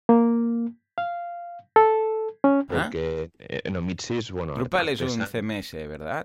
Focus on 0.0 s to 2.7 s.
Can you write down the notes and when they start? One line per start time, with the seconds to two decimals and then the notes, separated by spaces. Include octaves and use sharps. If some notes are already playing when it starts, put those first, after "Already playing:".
0.09 A#3
0.98 F5
1.76 A4
2.44 C#4